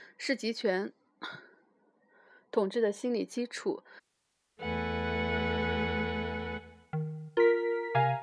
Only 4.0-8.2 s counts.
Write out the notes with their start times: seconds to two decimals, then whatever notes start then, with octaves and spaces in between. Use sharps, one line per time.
4.60 E2 A3 A4 B4 F#5 G#5
6.93 D#3
7.37 F4 A#4 B6
7.95 C3 F5 G#5 A#5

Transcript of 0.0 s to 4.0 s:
是集权统治的心理基础。